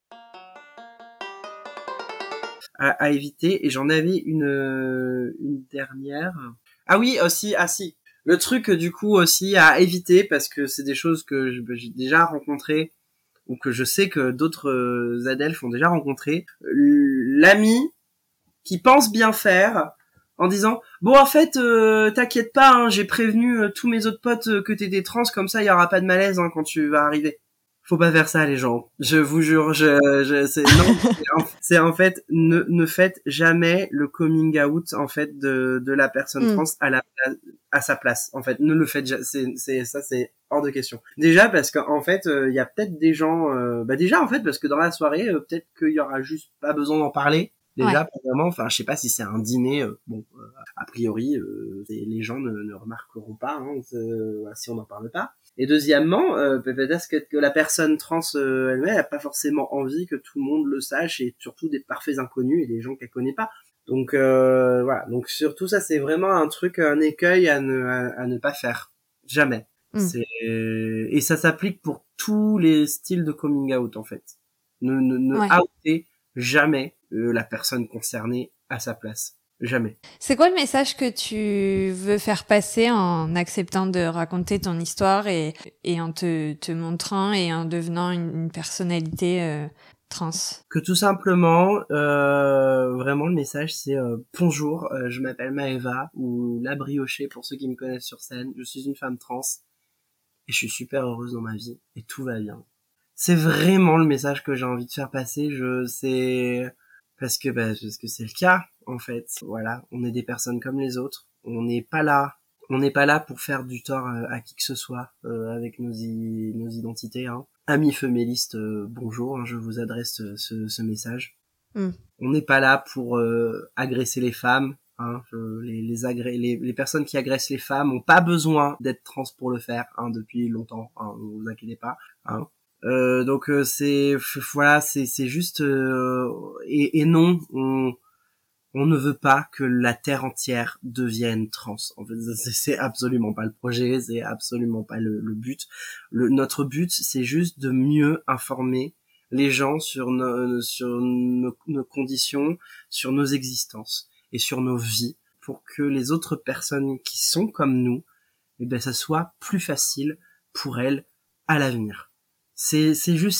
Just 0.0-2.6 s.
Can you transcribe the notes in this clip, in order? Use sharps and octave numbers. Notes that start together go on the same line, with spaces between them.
A#3
F#3
D4
A#3
A#3
G3 G4
D4 D#5
D4 D5
D5
G3 C5
A#4
D4 A4
G4
D4 A4
A#4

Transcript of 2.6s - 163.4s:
à, à éviter. Et j'en avais une, une dernière. Ah oui, aussi, ah si. Le truc du coup aussi à éviter parce que c'est des choses que je- j'ai déjà rencontrées ou que je sais que d'autres euh, adelphes ont déjà rencontré. L'ami qui pense bien faire en disant bon en fait euh, t'inquiète pas hein, j'ai prévenu euh, tous mes autres potes euh, que t'étais trans comme ça il y aura pas de malaise hein, quand tu vas arriver faut pas faire ça les gens. Je vous jure je, je c'est non. C'est en- fait ne ne faites jamais le coming out en fait de de la personne Mm. trans à la à sa place. En fait ne le faites c'est c'est ça c'est hors de question. Déjà parce qu'en fait euh, il y a peut-être des gens euh, bah déjà en fait parce que dans la soirée euh, peut-être qu'il y aura juste pas besoin d'en parler. Déjà premièrement enfin je sais pas si c'est un dîner euh, bon euh, a priori euh, les gens ne, ne remarqueront pas hein, euh, si on n'en parle pas et deuxièmement euh, peut-être que, que la personne trans euh, elle-même a pas forcément envie que tout le monde le sache et surtout des parfaits inconnus et des gens qu'elle connaît pas. Donc euh, voilà. Donc surtout ça c'est vraiment un truc un écueil à ne à, à ne pas faire. Jamais. Mm. et ça s'applique pour tous les styles de coming out en fait. Ne ne, ne Ouais. outer jamais euh, la personne concernée à sa place jamais. C'est quoi le message que tu veux faire passer en acceptant de raconter ton histoire et, et en te, te montrant et en devenant une, une personnalité euh, trans? Que tout simplement euh, vraiment le message c'est euh, bonjour euh, je m'appelle Maëva ou la briochée pour ceux qui me connaissent sur scène. Je suis une femme trans et je suis super heureuse dans ma vie et tout va bien c'est vraiment le message que j'ai envie de faire passer. Je sais parce que bah, parce que c'est le cas en fait voilà on est des personnes comme les autres on n'est pas là on n'est pas là pour faire du tort euh, à qui que ce soit euh, avec nos, i- nos identités hein. amis féministes euh, bonjour hein, je vous adresse euh, ce, ce message Mm. on n'est pas là pour euh, agresser les femmes hein. Les, les, agré- les, les personnes qui agressent les femmes ont pas besoin d'être trans pour le faire hein, depuis longtemps hein, ne vous inquiétez pas hein. Euh, donc euh, c'est voilà c'est c'est juste euh, et, et non on on ne veut pas que la terre entière devienne trans. En fait, c'est absolument pas le projet, c'est absolument pas le, le but. Le, notre but, c'est juste de mieux informer les gens sur nos, sur nos, nos conditions, sur nos existences et sur nos vies, pour que les autres personnes qui sont comme nous, eh ben, ça soit plus facile pour elles à l'avenir. C'est c'est juste